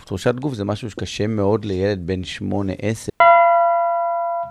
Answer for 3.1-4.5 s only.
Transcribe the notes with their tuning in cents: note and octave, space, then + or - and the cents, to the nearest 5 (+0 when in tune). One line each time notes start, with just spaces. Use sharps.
F5 -35 B5 +0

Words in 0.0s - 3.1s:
תחושת גוף זה משהו שקשה מאוד לילד בן 8-10